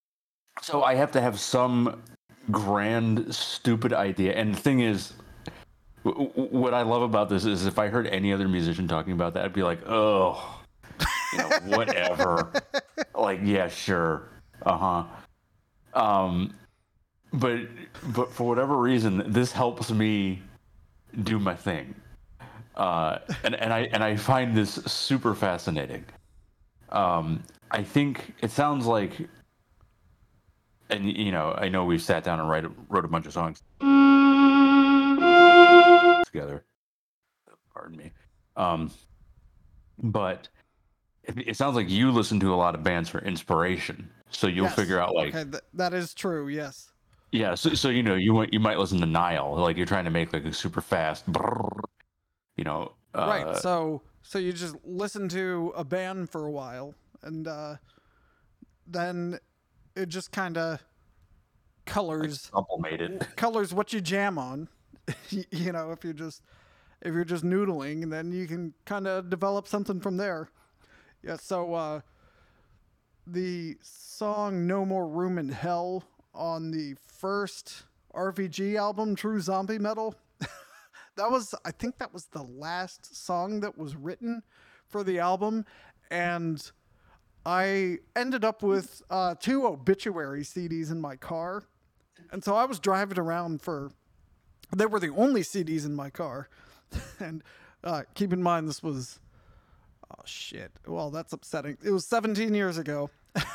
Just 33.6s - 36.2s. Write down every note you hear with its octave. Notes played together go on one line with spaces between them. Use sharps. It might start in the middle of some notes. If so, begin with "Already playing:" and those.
C#4
F4 F5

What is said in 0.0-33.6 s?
so I have to have some grand, stupid idea. And the thing is, w- w- what I love about this is if I heard any other musician talking about that, I'd be like, oh, you know, whatever. like, yeah, sure. Uh huh. Um, but but for whatever reason, this helps me do my thing. Uh, and, and I and I find this super fascinating. Um, I think it sounds like, and you know, I know we've sat down and write, wrote a bunch of songs